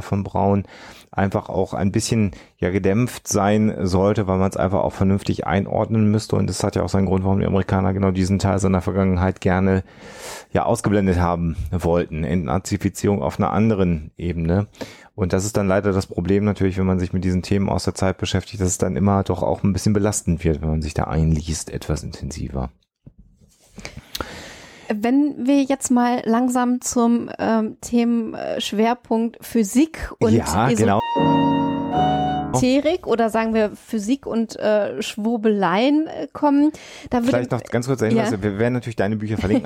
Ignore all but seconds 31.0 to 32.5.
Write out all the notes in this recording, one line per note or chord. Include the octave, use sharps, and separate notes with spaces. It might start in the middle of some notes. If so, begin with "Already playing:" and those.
Already playing: A#5
G#1 F#2 D#3 A#3 C#4
D#2 C#3 G#3 D#4 F#5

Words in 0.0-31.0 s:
von Braun einfach auch ein bisschen ja gedämpft sein sollte, weil man es einfach auch vernünftig einordnen müsste. Und das hat ja auch seinen Grund, warum die Amerikaner genau diesen Teil seiner Vergangenheit gerne ja ausgeblendet haben wollten. Entnazifizierung auf einer anderen Ebene. Und das ist dann leider das Problem natürlich, wenn man sich mit diesen Themen aus der Zeit beschäftigt, dass es dann immer doch auch ein bisschen belastend wird, wenn man sich da einliest, etwas intensiver. Wenn wir jetzt mal langsam zum ähm, Themenschwerpunkt Physik und ja, genau.